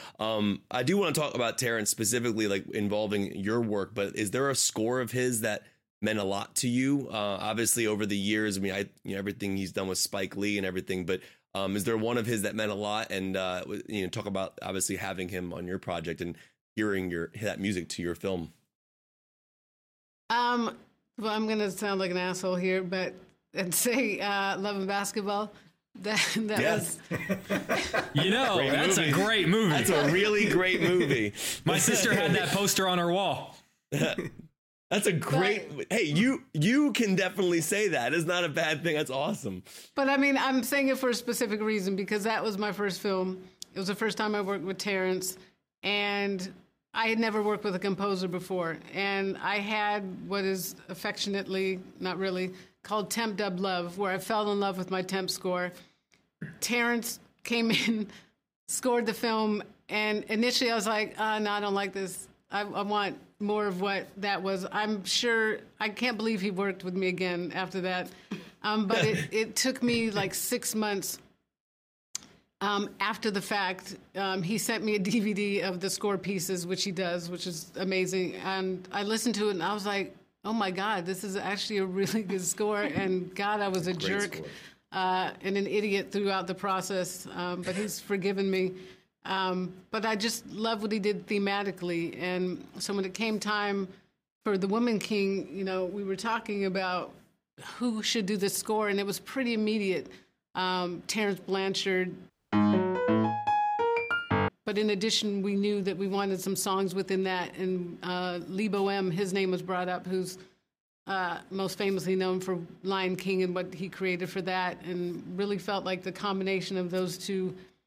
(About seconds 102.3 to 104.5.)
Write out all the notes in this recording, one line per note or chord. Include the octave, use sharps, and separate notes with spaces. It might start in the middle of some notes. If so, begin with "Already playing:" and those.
G#2
F#3
B4
A2
G#5
G#5
A#4
D7
F6
G1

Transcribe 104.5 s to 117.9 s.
But in addition, we knew that we wanted some songs within that. And uh, Lebo M, his name was brought up, who's uh, most famously known for Lion King and what he created for that, and really felt like the combination of those two